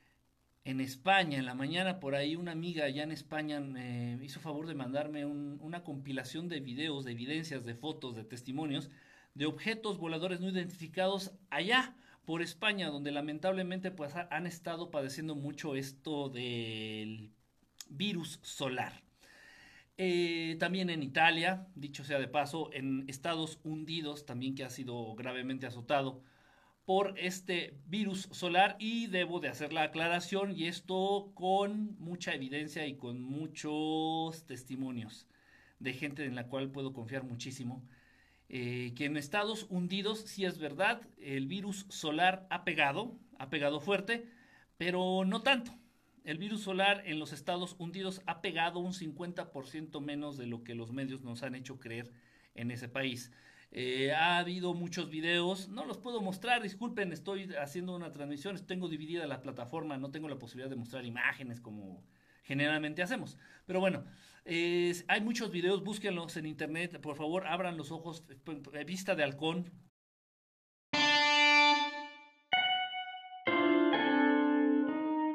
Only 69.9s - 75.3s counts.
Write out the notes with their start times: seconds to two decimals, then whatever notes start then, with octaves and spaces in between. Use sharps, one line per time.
70.94 D4
72.53 F#5
73.47 D4 E4 F4 C5
73.93 C4 D4 A4 G#5
74.88 D#4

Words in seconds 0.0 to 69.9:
en España, en la mañana por ahí una amiga allá en España me hizo favor de mandarme una compilación de videos, de evidencias, de fotos, de testimonios de objetos voladores no identificados allá por España, donde lamentablemente pues han estado padeciendo mucho esto del virus solar. Eh, también en Italia, dicho sea de paso, en Estados Unidos también que ha sido gravemente azotado por este virus solar y debo de hacer la aclaración y esto con mucha evidencia y con muchos testimonios de gente en la cual puedo confiar muchísimo. Eh, que en Estados Unidos, sí es verdad, el virus solar ha pegado, ha pegado fuerte, pero no tanto. El virus solar en los Estados Unidos ha pegado un 50% menos de lo que los medios nos han hecho creer en ese país. Eh, ha habido muchos videos, no los puedo mostrar, disculpen, estoy haciendo una transmisión, tengo dividida la plataforma, no tengo la posibilidad de mostrar imágenes como generalmente hacemos. Pero bueno, hay muchos videos, búsquenlos en internet, por favor, abran los ojos, eh, vista de halcón,